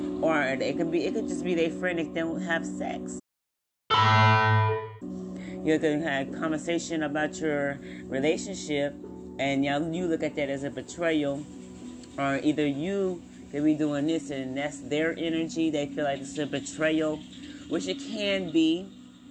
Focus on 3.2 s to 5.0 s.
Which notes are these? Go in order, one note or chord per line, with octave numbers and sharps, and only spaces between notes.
A4 B5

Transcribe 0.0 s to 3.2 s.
or it could be it could just be their friend they don't have sex.